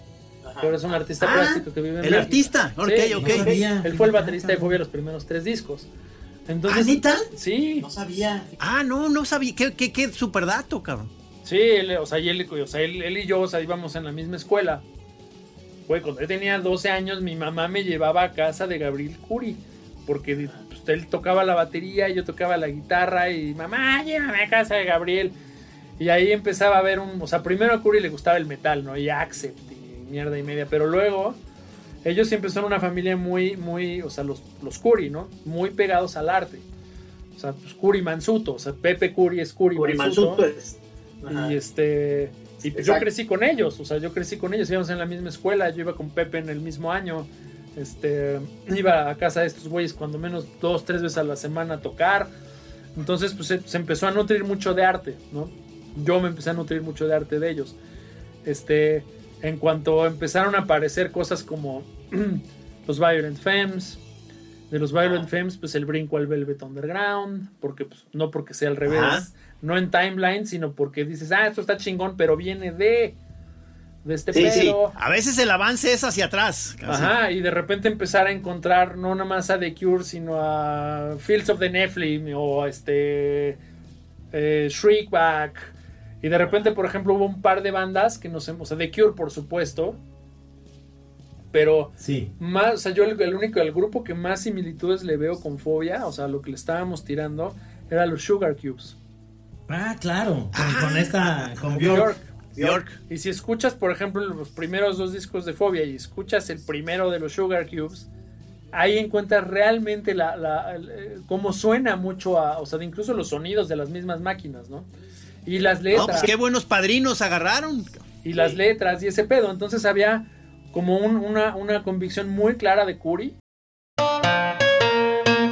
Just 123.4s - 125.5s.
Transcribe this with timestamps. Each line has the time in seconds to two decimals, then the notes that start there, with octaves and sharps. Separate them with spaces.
123.98 D4
124.23 F3
124.60 C#5
124.81 A#3
125.26 A#3